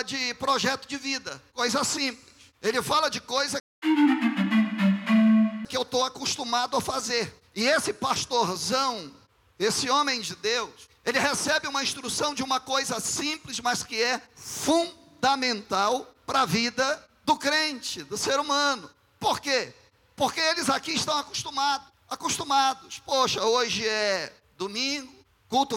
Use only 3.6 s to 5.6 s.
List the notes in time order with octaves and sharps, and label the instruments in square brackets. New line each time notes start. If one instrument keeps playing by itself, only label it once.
[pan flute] D#4
D4
C4
A#3
G3
A3
G3
A3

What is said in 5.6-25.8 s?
que eu estou acostumado a fazer. E esse pastorzão, esse homem de Deus, ele recebe uma instrução de uma coisa simples, mas que é fundamental para a vida do crente, do ser humano. Por quê? Porque eles aqui estão acostumados. Acostumados. Poxa, hoje é domingo, culto